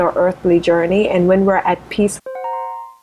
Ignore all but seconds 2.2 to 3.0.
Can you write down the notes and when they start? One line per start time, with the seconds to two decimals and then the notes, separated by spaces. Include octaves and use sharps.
2.26 C5
2.35 F#5
2.44 A#5
2.53 C6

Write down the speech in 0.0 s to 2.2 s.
our earthly journey. And when we're at peace